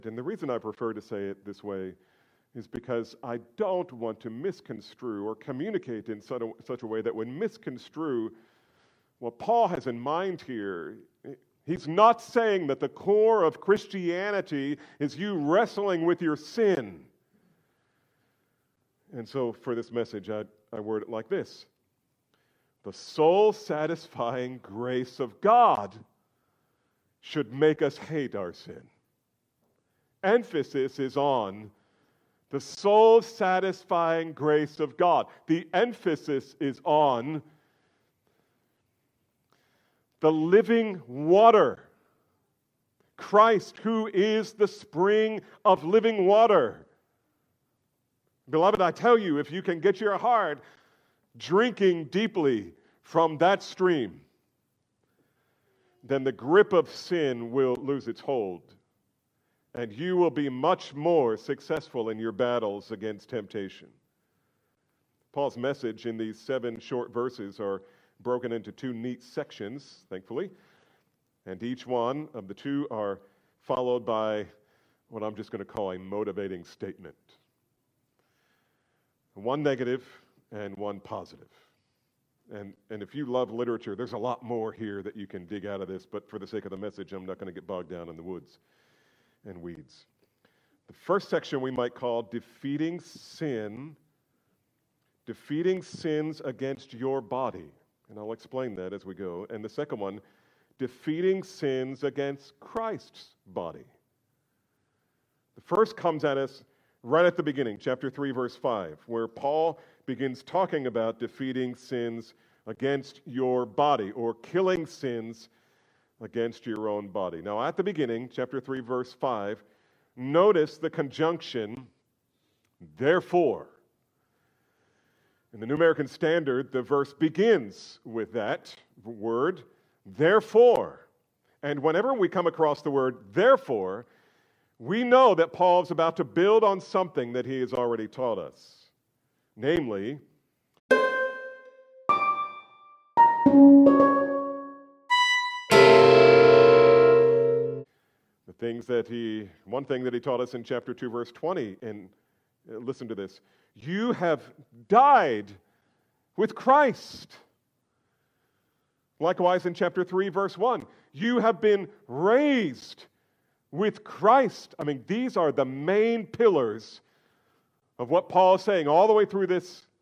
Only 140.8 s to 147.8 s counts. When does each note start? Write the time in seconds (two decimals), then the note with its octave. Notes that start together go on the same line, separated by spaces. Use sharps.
140.91 C5
142.09 D6
143.17 A#5
143.46 C#4
143.86 C#5
144.00 C#5
145.11 B5
145.71 C3 A3 E4 F4 A#4 C#5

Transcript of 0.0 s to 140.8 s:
And the reason I prefer to say it this way is because I don't want to misconstrue or communicate in such a, way that would misconstrue what Paul has in mind here. He's not saying that the core of Christianity is you wrestling with your sin. And so for this message, I, I word it like this The soul satisfying grace of God should make us hate our sin. Emphasis is on the soul satisfying grace of God. The emphasis is on the living water. Christ, who is the spring of living water. Beloved, I tell you, if you can get your heart drinking deeply from that stream, then the grip of sin will lose its hold. And you will be much more successful in your battles against temptation. Paul's message in these seven short verses are broken into two neat sections, thankfully. And each one of the two are followed by what I'm just going to call a motivating statement one negative and one positive. And, and if you love literature, there's a lot more here that you can dig out of this, but for the sake of the message, I'm not going to get bogged down in the woods and weeds. The first section we might call Defeating Sin, Defeating Sins Against Your Body. And I'll explain that as we go. And the second one, Defeating Sins Against Christ's Body. The first comes at us right at the beginning, chapter 3, verse 5, where Paul begins talking about defeating sins against your body or killing sins against your own body. Now, at the beginning, chapter 3, verse 5, notice the conjunction, therefore. In the New American Standard, the verse begins with that word, therefore. And whenever we come across the word therefore, we know that Paul is about to build on something that he has already taught us. Namely,